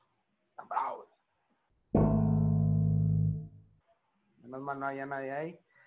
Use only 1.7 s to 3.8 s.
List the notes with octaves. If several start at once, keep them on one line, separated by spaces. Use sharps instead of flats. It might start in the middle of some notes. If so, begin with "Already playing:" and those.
G#1 A3